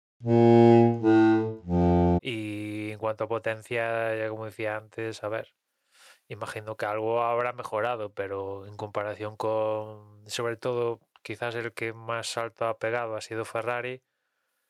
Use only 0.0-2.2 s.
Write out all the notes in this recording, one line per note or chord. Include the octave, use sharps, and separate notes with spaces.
A#2
A2
F2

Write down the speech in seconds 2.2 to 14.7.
Y en cuanto a potencia, ya como decía antes, a ver, imagino que algo habrá mejorado, pero en comparación con, sobre todo, quizás el que más salto ha pegado ha sido Ferrari,